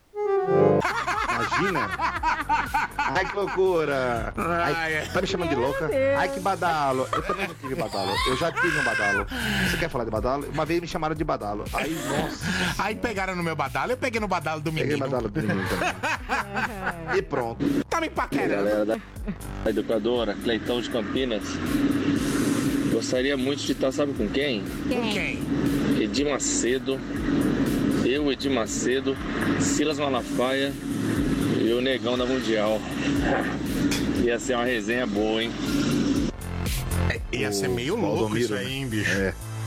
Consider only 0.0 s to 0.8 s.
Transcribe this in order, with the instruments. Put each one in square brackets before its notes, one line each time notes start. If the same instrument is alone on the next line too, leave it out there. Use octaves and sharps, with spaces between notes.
[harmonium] G#4
G4
F#4
G2 D3 F3 G4
G#4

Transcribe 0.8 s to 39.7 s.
Imagina. Ai, que loucura. Ai, tá me chamando de louca? Ai, que badalo. Eu também já tive badalo. Eu já tive um badalo. Você quer falar de badalo? Uma vez me chamaram de badalo. Aí, nossa. Aí pegaram no meu badalo, eu peguei no badalo do menino. Peguei badalo do menino também. E pronto. Tá me aí, paquerando. galera da educadora, Cleitão de Campinas. Gostaria muito de estar, sabe com quem? Quem? Quem? Edir Macedo, eu, Edir Macedo, Silas Malafaia e o Negão da Mundial. Ia ser uma resenha boa, hein? Ia ser meio louco isso aí, hein, bicho? É.